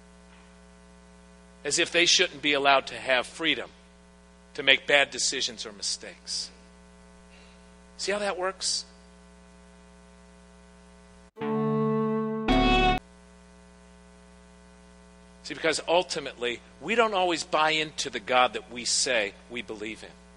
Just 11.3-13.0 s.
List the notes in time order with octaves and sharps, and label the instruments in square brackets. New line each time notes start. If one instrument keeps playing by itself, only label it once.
[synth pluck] D3 [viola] A3
[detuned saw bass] D1 [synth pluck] B3 C4 E5 [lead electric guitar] F#4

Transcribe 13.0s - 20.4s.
See, because ultimately, we don't always buy into the God that we say we believe in